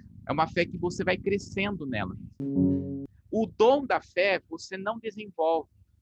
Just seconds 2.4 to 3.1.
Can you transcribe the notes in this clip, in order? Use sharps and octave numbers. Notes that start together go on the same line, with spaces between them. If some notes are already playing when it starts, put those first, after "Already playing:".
Already playing: C#3
F#2